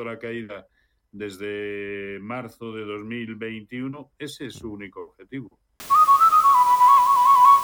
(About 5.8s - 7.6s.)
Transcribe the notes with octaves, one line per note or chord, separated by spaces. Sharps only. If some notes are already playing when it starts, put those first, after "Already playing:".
C#6
D#6
C#6
E6
D#6
C#6
B5
B5
B5
C#6
B5
C#6
B5
C#6
B5
C#6